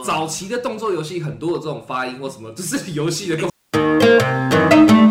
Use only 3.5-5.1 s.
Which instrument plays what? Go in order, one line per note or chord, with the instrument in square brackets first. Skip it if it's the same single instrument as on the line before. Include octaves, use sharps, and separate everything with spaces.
[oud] D#2 D#3
A#3 C5
C3
F#2 D#3 E3
D2 D#4 E5
G3 A3